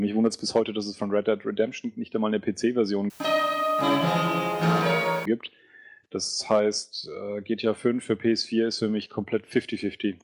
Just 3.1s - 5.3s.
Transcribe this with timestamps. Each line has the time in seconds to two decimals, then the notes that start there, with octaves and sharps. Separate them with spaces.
3.20 D4 D#5
3.78 G2 C#3 E4
4.01 E3 F3 G#3
4.59 G#2 E3 A3
4.82 A#4 C#5